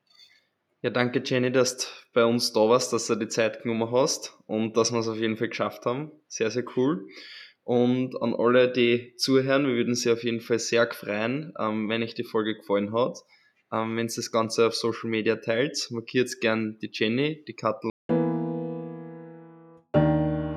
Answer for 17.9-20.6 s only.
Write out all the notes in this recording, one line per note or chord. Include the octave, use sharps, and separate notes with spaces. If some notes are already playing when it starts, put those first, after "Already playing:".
E3 A#3 B3
D#2 D#3 D4